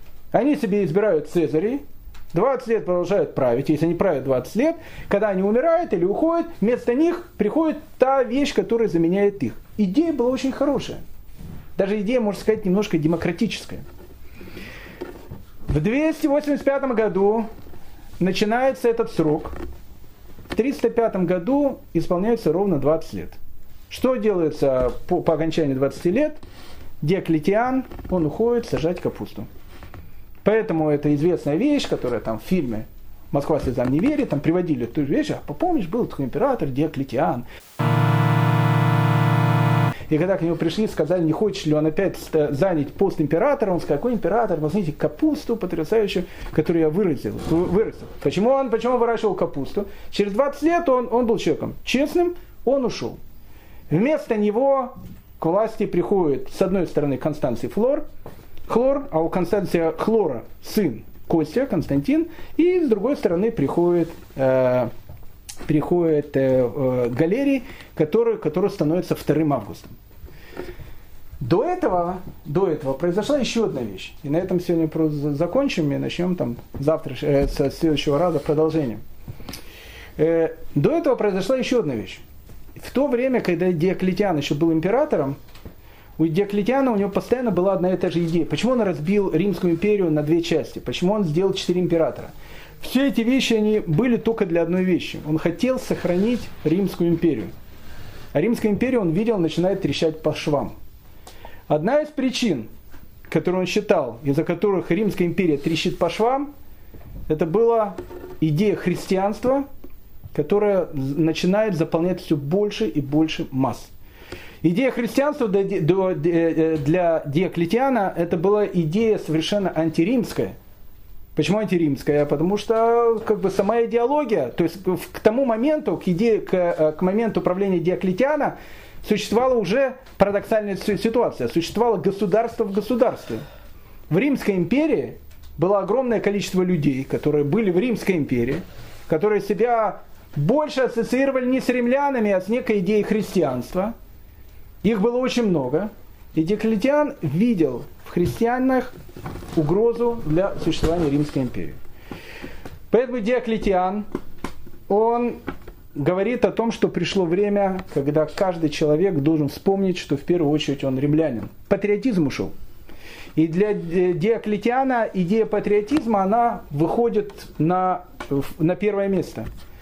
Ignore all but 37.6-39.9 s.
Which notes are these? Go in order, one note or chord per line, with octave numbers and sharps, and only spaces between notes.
A#2 D3 E3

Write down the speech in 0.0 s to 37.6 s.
они себе избирают Цезарей, 20 лет продолжают править, если они правят 20 лет, когда они умирают или уходят, вместо них приходит та вещь, которая заменяет их. Идея была очень хорошая. Даже идея, можно сказать, немножко демократическая. В 285 году начинается этот срок. В 305 году исполняется ровно 20 лет. Что делается по, по окончании 20 лет? Диоклетиан, он уходит сажать капусту. Поэтому это известная вещь, которая там в фильме Москва слезам не верит, там приводили эту вещь, а помнишь, был такой император Диоклетиан,